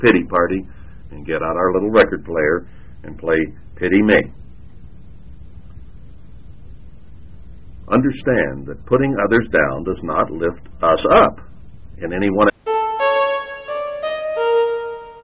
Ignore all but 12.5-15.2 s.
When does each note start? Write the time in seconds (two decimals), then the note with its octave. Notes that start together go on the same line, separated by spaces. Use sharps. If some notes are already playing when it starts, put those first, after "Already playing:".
12.66 A4
13.00 C#5
13.68 D5
14.03 D#5
14.37 A#4